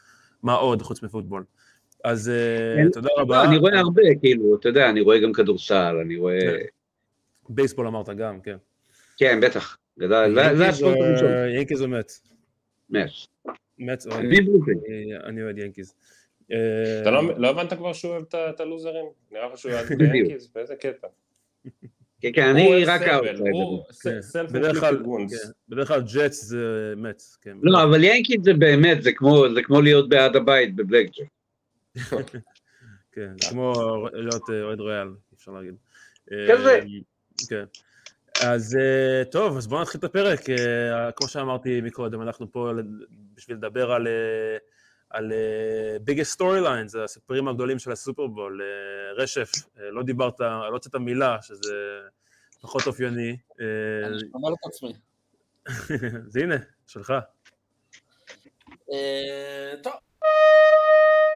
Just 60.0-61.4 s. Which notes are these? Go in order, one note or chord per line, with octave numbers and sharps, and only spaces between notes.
D#5
D#5